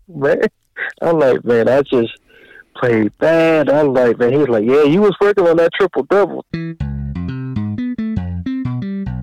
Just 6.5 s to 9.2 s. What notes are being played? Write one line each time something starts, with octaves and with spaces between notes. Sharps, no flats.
E3
C#2
F2
C3
G#2
B3
A3
F2
C4
B2
G3
B1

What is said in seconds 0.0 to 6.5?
man?" I'm like, "Man, I just played bad." I'm like, "Man," he's like, "Yeah, you was working on that triple double,